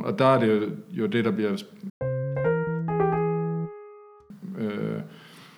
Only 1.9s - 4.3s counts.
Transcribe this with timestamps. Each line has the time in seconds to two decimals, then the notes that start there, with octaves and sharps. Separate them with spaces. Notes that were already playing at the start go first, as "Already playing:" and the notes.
2.01 C3 C5
2.24 C#3
2.36 C5
2.44 E3 A#4
2.67 E3
2.88 G#4
3.00 G4
3.12 G#4